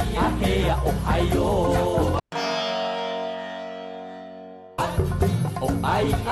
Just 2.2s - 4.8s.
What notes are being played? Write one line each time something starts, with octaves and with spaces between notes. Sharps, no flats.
F#2 A#3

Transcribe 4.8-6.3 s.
哦哎呀